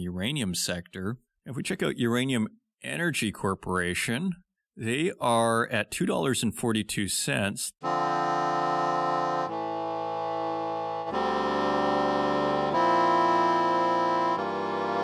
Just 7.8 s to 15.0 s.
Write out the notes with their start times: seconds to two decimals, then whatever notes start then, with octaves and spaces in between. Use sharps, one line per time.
7.83 D3 F3 C4
9.46 A2 E3 A3
11.09 D2 D3 G3 C4
12.73 A#2 F3 C4 E4
14.36 G2 E3 G3 A#3 F4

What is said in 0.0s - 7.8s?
uranium sector. If we check out Uranium Energy Corporation, they are at $2.42.